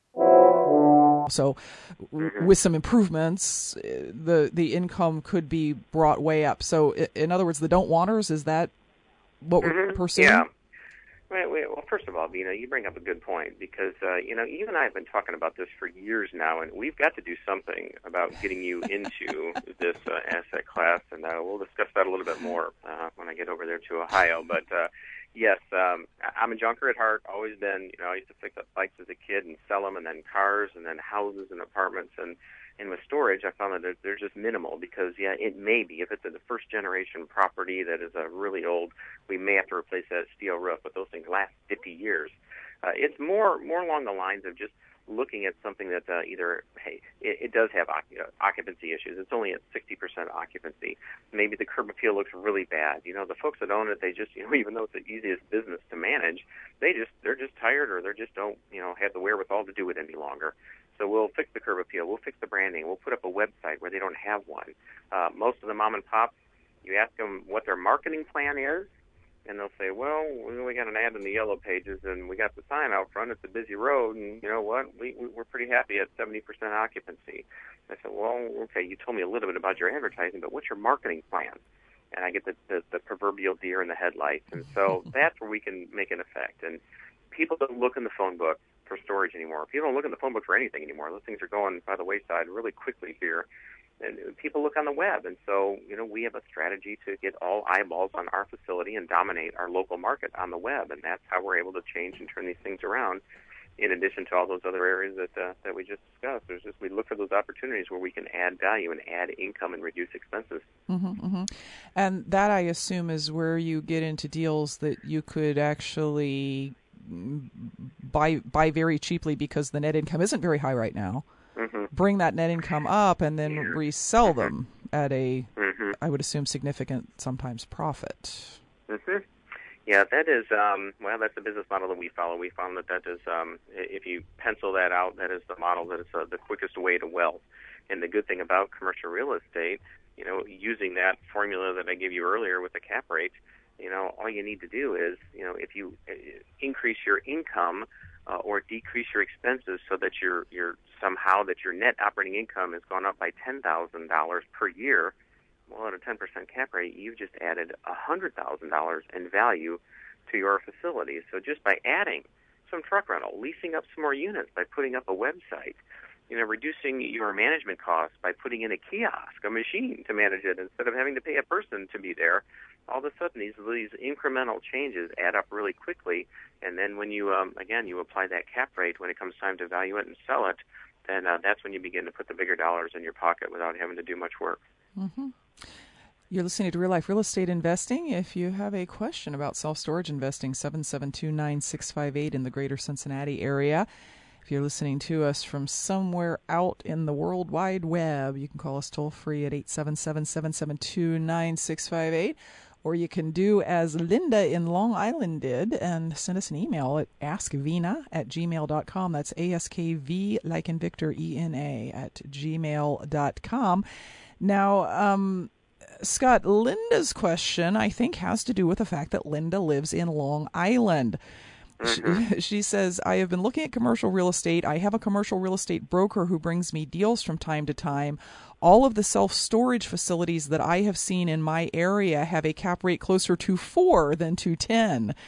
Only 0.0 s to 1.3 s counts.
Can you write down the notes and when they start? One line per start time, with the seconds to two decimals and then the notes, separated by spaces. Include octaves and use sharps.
0.17 C3 F3 F#3 B3 C4 E4
0.65 D3